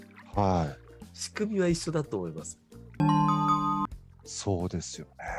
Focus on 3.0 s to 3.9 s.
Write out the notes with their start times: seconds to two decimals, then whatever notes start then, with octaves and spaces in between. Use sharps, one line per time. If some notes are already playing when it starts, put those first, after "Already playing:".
Already playing: D#3 G3 D4 A5
3.09 C6
3.28 D#6
3.48 D#6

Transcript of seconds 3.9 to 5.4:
そうですよ